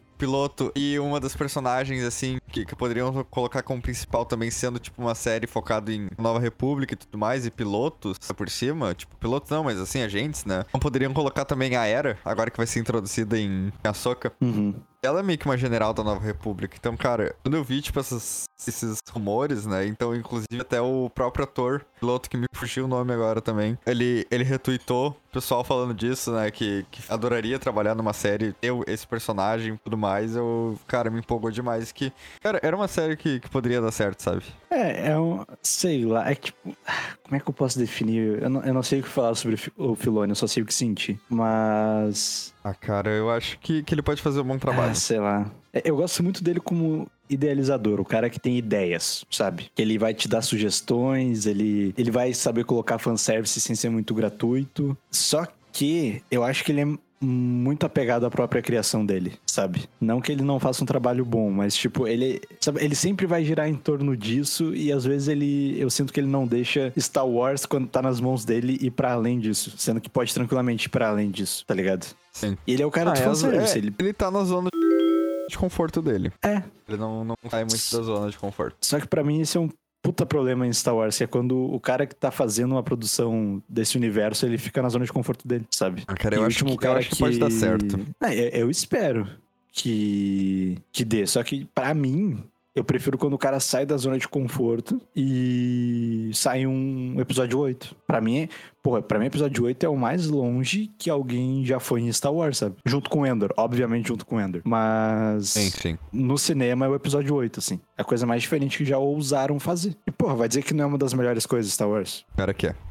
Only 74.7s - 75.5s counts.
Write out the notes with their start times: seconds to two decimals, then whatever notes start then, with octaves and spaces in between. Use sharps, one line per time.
74.73 E4
74.82 G4
74.91 C5
75.00 E4
75.08 C#5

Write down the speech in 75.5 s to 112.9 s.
de conforto dele. é, Ele não, não sai muito da zona de conforto. Só que pra mim esse é um puta problema em Star Wars, que é quando o cara que tá fazendo uma produção desse universo, ele fica na zona de conforto dele, sabe? Ah, cara, eu o acho, que, último eu acho que pode dar certo. É, eu, eu espero que que dê, só que pra mim eu prefiro quando o cara sai da zona de conforto e sai um episódio 8. Pra mim, porra, pra mim episódio 8 é o mais longe que alguém já foi em Star Wars, sabe? Junto com o Endor, obviamente junto com o Endor. Mas sim. no cinema é o episódio 8, assim. É a coisa mais diferente que já ousaram fazer. E, porra, vai dizer que não é uma das melhores coisas Star Wars. Cara que é.